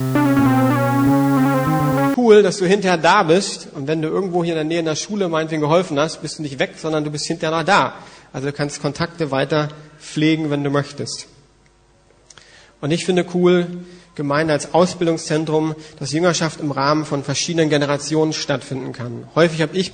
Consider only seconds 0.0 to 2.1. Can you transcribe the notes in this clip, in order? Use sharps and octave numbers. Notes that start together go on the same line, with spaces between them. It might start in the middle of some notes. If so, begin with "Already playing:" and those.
Already playing: C3
D4
C#4
A#2 C#4
B2 C4
D4
C#4
C#3
C4
C#4
C4
D#3
D3
C#3
C#4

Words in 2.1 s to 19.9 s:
cool, dass du hinterher da bist. Und wenn du irgendwo hier in der Nähe in der Schule meinetwegen geholfen hast, bist du nicht weg, sondern du bist hinterher noch da. Also du kannst Kontakte weiter pflegen, wenn du möchtest. Und ich finde cool, Gemeinde als Ausbildungszentrum, dass Jüngerschaft im Rahmen von verschiedenen Generationen stattfinden kann. Häufig habe ich